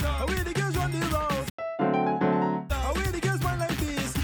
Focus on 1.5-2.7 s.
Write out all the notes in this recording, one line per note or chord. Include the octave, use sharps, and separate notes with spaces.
E5
D3 F#3 A3 C4 F5
G5
G#5
D3 F#3 A3 C4 A5
A5
A#5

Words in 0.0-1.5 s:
Are we the girls run the roads?